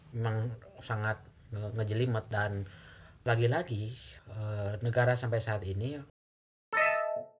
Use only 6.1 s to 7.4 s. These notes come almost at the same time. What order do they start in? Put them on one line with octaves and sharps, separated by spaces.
A4 D#5 E5 A5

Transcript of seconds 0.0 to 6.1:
Memang sangat ngejelimet. Dan lagi-lagi eh, negara sampai saat ini